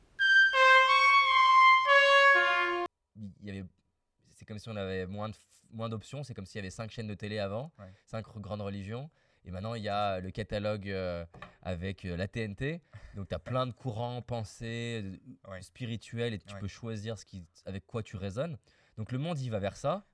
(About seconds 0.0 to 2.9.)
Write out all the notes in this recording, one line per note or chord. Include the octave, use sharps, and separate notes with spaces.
G6
C5
C#6
C6
C#5
F4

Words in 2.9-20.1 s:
il y avait, c'est comme si on avait moins de, moins d'options. C'est comme s'il y avait cinq chaînes de télé avant, Ouais. cinq grandes religions. Et maintenant, il y a le catalogue euh, avec euh, la TNT. Donc, tu as plein de courants, pensées, Ouais. spirituels, et tu Ouais. peux choisir ce qui, avec quoi tu résonnes. Donc, le monde, il va vers ça.